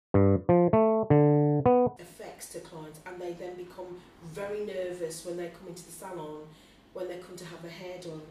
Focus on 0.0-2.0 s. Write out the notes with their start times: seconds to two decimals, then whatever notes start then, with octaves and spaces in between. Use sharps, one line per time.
0.14 G2
0.49 F3
0.73 A3
1.10 D3
1.66 B3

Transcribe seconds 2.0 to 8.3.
effects to clients, and they then become very nervous when they come into the salon when they come to have their hair done.